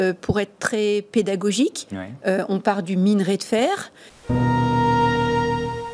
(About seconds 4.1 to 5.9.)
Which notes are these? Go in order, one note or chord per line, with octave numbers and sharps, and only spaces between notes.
D#1 B2 B3 A#4 A#5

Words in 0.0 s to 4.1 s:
pour être très pédagogique, Oui. on part du minerai de fer.